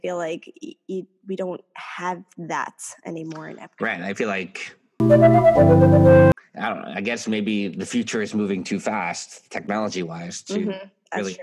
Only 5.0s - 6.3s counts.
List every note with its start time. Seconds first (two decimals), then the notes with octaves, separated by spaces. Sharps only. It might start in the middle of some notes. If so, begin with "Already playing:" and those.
Already playing: B2 A3 E4 G4
5.10 D5
5.21 E5
5.33 F5
5.44 E5
5.56 G2 D3 F3 C4 E4 D5
5.68 B4
5.80 C5
5.92 D5
6.04 C5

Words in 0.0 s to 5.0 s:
feel like y- y- we don't have that anymore in Epcot. Right. I feel like